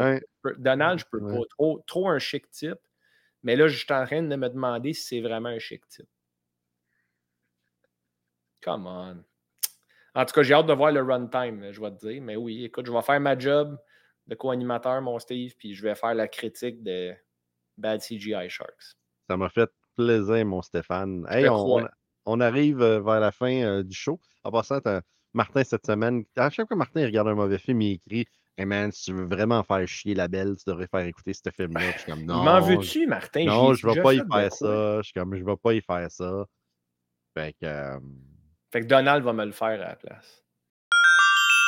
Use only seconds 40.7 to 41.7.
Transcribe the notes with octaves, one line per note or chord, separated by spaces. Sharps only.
F6
G6
D6
G7
E7